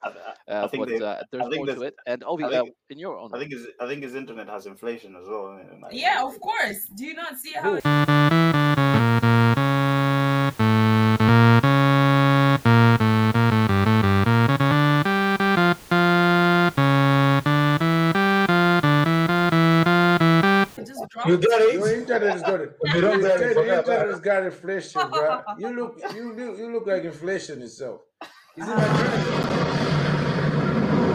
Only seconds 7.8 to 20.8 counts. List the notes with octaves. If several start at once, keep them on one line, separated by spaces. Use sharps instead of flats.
D3
D3
E3
D3
C#3
A2
A#2
A#2
C#3
A2
A2
A#2
C#3
A#2
A2
A#2
A2
G2
A2
G2
A#2
C#3
C#3
D3
G3
G3
F3
F3
C#3
D3
E3
G3
F3
D3
E3
F3
E3
F3
E3
G3